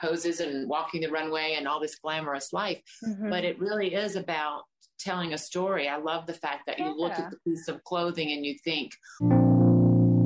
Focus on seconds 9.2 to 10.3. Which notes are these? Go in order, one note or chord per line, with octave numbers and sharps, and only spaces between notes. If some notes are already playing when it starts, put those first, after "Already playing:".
Already playing: A#2 F3 D4
A#2 F3 C4
A#2 F3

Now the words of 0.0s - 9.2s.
poses and walking the runway and all this glamorous life. Mm-hmm. But it really is about telling a story. I love the fact that yeah. you look at the piece of clothing and you think,